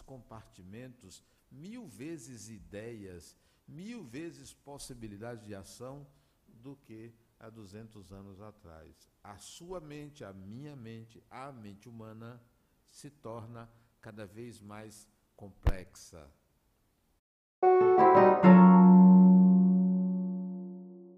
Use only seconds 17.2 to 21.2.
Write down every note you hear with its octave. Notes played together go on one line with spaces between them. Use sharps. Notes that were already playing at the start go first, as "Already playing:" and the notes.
F#4
A4
C4 E4 F#4 G4
G3 D#4
F#3 C#4 F4 A4 A#4 C#5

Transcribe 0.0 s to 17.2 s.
compartimentos, mil vezes ideias, mil vezes possibilidades de ação do que há 200 anos atrás. A sua mente, a minha mente, a mente humana se torna cada vez mais complexa.